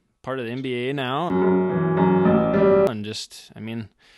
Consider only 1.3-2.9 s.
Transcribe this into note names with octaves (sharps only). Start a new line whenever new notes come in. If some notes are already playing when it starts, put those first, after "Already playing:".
Already playing: F#2
F#2
E3
F#2
A1
G3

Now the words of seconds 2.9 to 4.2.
And just, I mean,